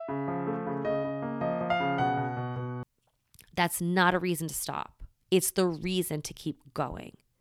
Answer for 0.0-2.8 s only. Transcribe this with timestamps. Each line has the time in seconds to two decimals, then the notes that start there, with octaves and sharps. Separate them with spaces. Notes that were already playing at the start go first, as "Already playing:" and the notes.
Already playing: E5
0.08 C#3
0.28 F3
0.47 A3
0.66 C#3
0.85 C#3 D#5
1.04 C#3
1.22 A#3
1.41 F3 D#5
1.61 F3
1.70 F5
1.80 C#3
1.98 B2 F#5
2.17 B2
2.37 B2
2.56 B2